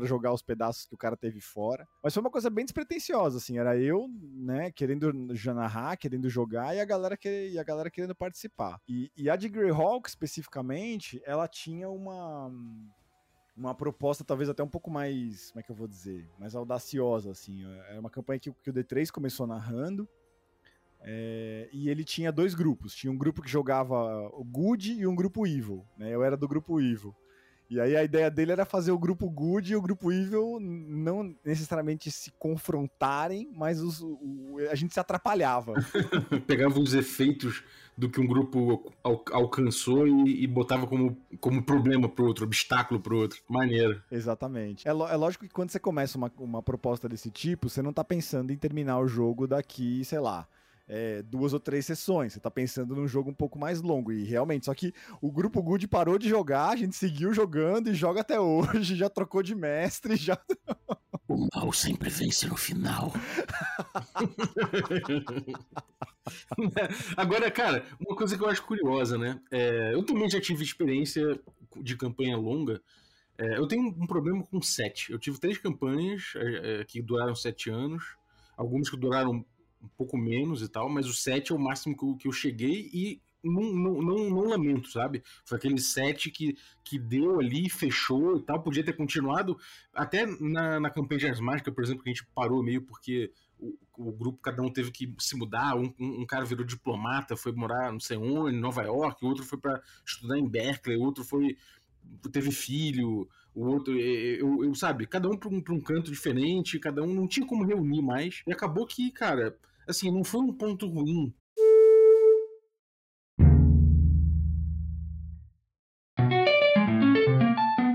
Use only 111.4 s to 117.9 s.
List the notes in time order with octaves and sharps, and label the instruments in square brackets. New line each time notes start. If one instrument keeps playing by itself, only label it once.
[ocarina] A4
[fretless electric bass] A1 D#2 C#3 A#3
[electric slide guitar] B2
F#4
D5
D5
G#3
A2
C#4
A4
C3
A#3
A5
B3